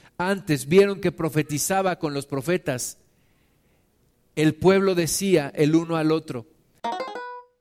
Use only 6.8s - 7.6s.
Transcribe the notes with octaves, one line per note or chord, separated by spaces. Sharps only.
A#3
F#4
C5
G#4
B4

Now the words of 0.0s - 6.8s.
antes vieron que profetizaba con los profetas, el pueblo decía el uno al otro,